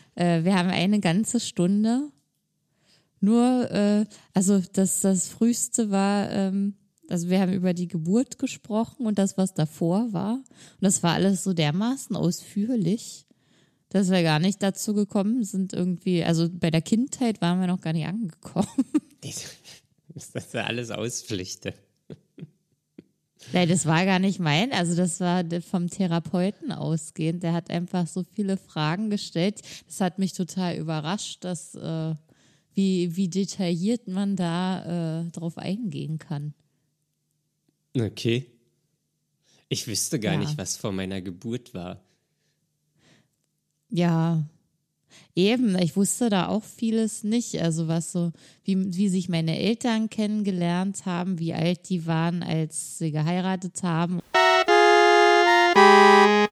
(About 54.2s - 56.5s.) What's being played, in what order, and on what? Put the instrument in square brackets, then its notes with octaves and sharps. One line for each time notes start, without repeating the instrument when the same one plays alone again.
[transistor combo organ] F#4 E5 [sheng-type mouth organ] A#5
[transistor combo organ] F4 [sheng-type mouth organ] G#4
[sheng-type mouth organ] A#5
[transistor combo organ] G#3 [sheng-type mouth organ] G4 B5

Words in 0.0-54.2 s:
Äh, wir haben eine ganze Stunde. Nur, äh, also das, das Frühste war, ähm, also wir haben über die Geburt gesprochen und das, was davor war. Und das war alles so dermaßen ausführlich, dass wir gar nicht dazu gekommen sind, irgendwie, also bei der Kindheit waren wir noch gar nicht angekommen. Ist das ja alles Ausflüchte? Nein, das war gar nicht mein, also das war vom Therapeuten ausgehend. Der hat einfach so viele Fragen gestellt. Das hat mich total überrascht, dass äh, wie, wie detailliert man da äh, drauf eingehen kann. Okay. Ich wüsste gar Ja. nicht, was vor meiner Geburt war. Ja, eben. Ich wusste da auch vieles nicht. Also was so, wie, wie sich meine Eltern kennengelernt haben, wie alt die waren, als sie geheiratet haben